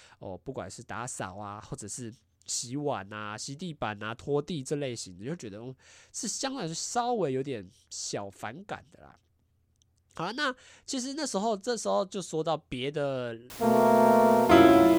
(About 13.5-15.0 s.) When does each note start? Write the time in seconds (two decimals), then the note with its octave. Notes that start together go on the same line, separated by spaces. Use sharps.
13.61 B2 A3 A#3
14.49 C2 F#2 E4 F4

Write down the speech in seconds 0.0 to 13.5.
哦，不管是打扫啊，或者是洗碗啊、洗地板啊、拖地这类型的，就觉得是相对来说稍微有点小反感的啦。好，那其实那时候这时候就说到别的